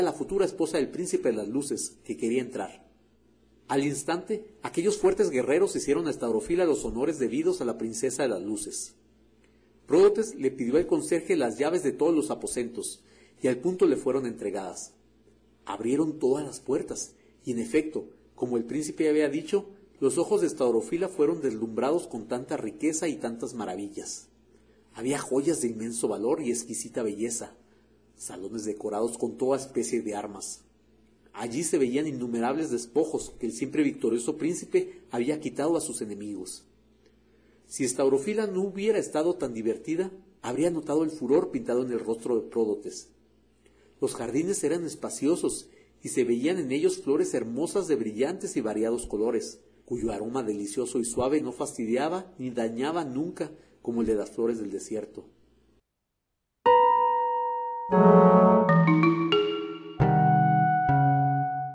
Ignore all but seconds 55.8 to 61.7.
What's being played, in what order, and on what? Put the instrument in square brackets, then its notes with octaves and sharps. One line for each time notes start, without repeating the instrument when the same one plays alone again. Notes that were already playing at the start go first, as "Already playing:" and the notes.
[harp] B4 [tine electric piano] A#5
[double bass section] F3 G#3 A3 [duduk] F#3 [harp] G#4
[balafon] E3
D#4
E4
G#4
[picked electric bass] C3 D#3 G3 [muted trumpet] F#5
[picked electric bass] C#3